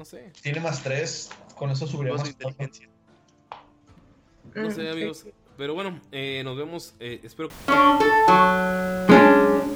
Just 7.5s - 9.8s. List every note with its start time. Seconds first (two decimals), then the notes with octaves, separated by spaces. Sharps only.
7.68 C#4 D4
8.00 A4
8.28 F#3
9.09 G#3 C#4 D4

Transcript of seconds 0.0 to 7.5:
no sé. Tiene más 3, con eso subiría Toda más su inteligencia. No Mm, sé, amigos. Pero bueno, eh, nos vemos. eh, espero